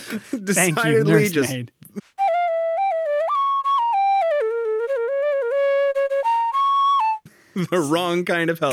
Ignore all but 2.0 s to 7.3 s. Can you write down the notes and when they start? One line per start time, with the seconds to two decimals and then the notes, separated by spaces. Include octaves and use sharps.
2.19 G5
2.28 E5
2.34 F5
2.48 E5
2.77 G5
2.91 E5
3.06 D5
3.20 E5
3.28 D6
3.35 C#6
3.64 C#6
3.78 A#5
3.93 G5
4.22 E5
4.31 D5
4.41 A4
4.51 A#4
4.65 A4
4.80 A#4
4.88 C#5
4.96 A#4
5.08 C#5
5.23 D5
5.32 C#5
5.42 A#4
5.51 C#5
5.95 C#5
6.10 C#5
6.24 A#5
6.53 C#6
7.00 A5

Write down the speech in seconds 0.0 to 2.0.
Thank you, nursemaid.